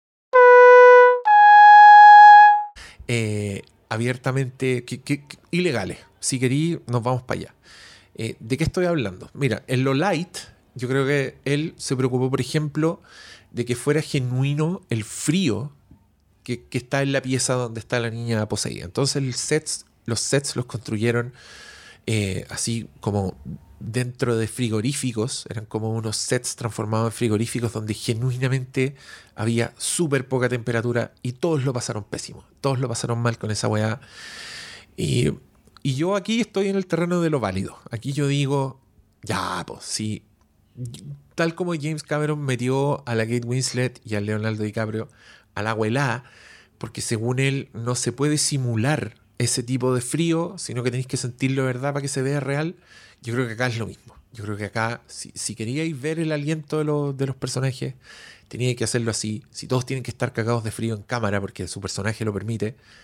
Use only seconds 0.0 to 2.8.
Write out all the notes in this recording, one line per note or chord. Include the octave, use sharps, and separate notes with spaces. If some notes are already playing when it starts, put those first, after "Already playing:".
B4
G#5